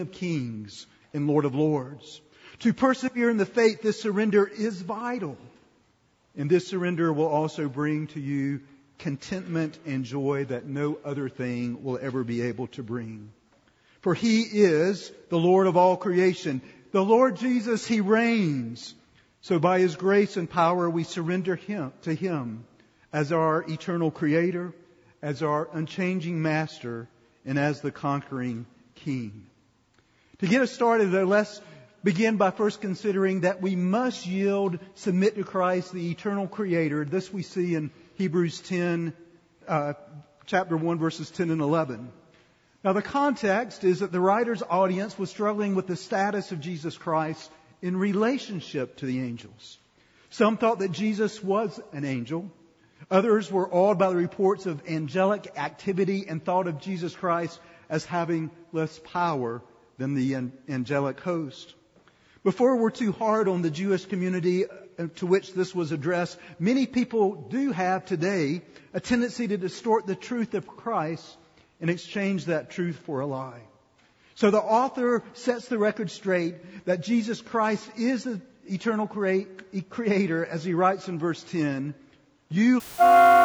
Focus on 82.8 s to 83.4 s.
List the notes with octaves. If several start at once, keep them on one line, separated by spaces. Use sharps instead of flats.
C4 F#4 F5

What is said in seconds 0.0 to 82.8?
of Kings and Lord of Lords. To persevere in the faith, this surrender is vital. And this surrender will also bring to you contentment and joy that no other thing will ever be able to bring. For He is the Lord of all creation. The Lord Jesus, He reigns. So by His grace and power, we surrender him, to Him as our eternal Creator, as our unchanging Master, and as the conquering King. To get us started, though, let's begin by first considering that we must yield, submit to Christ, the eternal Creator. This we see in Hebrews 10, uh, chapter 1, verses 10 and 11. Now the context is that the writer's audience was struggling with the status of Jesus Christ in relationship to the angels. Some thought that Jesus was an angel. Others were awed by the reports of angelic activity and thought of Jesus Christ as having less power than the angelic host. Before we're too hard on the Jewish community to which this was addressed, many people do have today a tendency to distort the truth of Christ and exchange that truth for a lie. So the author sets the record straight that Jesus Christ is the eternal creator as he writes in verse 10, You,